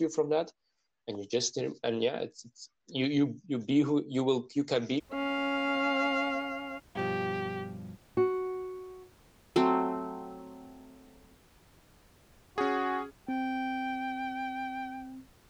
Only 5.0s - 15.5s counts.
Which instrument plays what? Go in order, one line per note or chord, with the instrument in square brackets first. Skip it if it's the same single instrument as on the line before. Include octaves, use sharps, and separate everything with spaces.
[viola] C#4 F5
[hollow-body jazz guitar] G2 B2 F3 [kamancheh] G4
[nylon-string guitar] F#4
[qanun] F#3 A3 C4
[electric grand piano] C#4 G#4 [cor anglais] F#4
[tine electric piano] C4 [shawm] G5